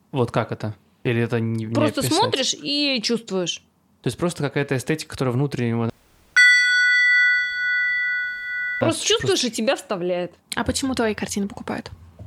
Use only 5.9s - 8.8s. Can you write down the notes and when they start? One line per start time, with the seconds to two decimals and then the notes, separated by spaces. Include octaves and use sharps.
6.37 F#6 B6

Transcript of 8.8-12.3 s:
Просто чувствуешь, просто... и тебя вставляет. А почему твои картины покупают?